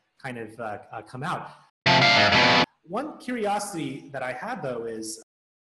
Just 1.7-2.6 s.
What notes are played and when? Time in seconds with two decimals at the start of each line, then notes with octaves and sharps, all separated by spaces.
1.86 C3 F3
2.02 D4 F5
2.16 G#2
2.32 F2 B2